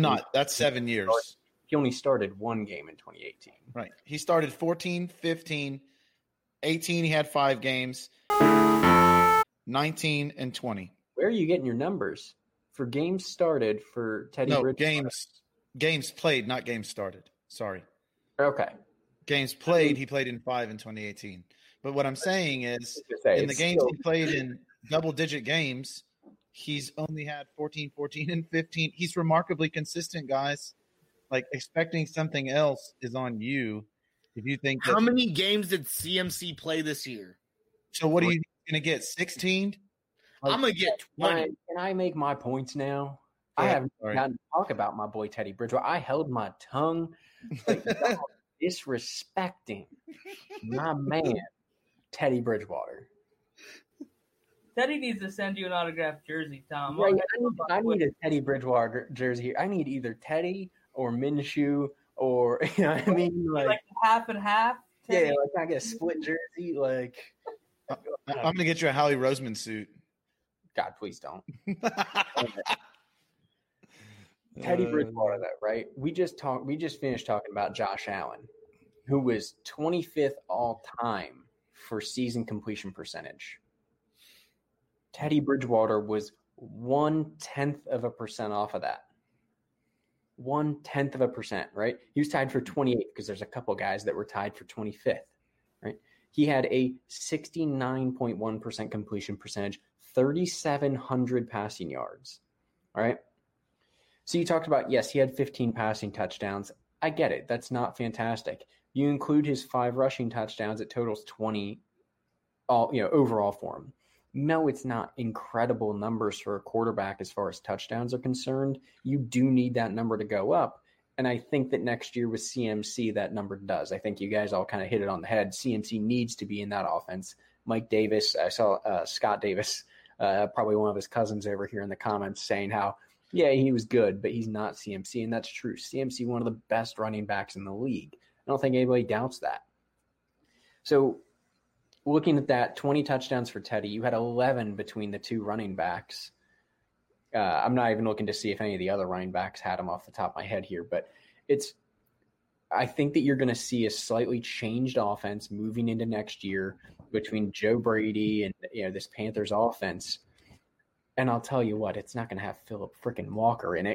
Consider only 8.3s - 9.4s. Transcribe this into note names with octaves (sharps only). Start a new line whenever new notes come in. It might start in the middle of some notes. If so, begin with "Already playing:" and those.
Already playing: G#4
D3 A3 E4
F2 A4